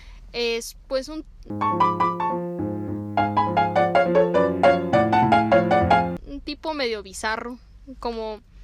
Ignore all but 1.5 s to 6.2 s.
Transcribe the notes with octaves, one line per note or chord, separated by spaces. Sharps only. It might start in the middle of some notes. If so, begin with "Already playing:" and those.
Already playing: G#2
A5 C#6
F3
B5 D6
F3 B5 D6
A5 C#6
F3
G#2
G#2
G#2 F5 G#5
G#5 B5
F3
F5 G#5
F3 D5 F#5
C#5 F5
F3
A4 C#5
F#2 B4 D5
F3 C#5 F5
A2 D5 F#5
F#5 A5
A2
F5 G#5
F3 C#5 F5
D5 F#5
F2
F5 G#5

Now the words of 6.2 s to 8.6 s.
tipo medio bizarro, como